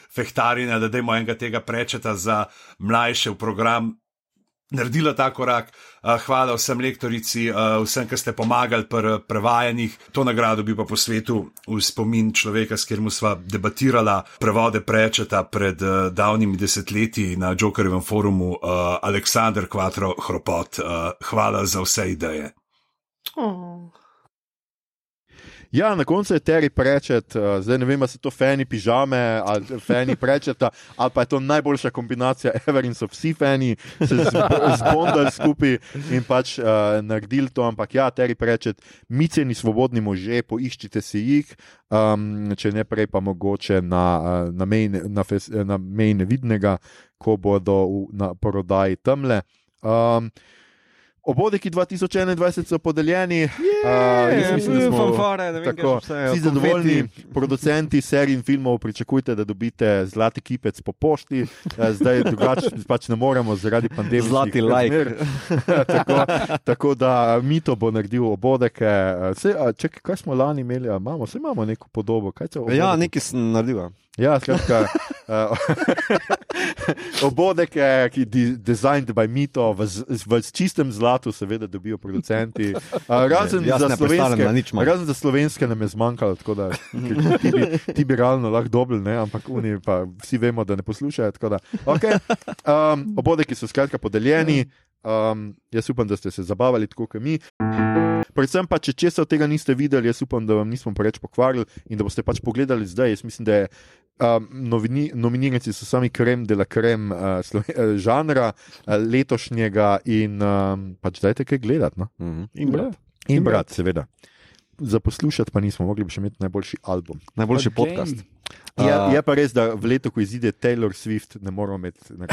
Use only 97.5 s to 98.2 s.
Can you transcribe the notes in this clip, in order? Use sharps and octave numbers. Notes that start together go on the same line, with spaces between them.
A2
A2
E3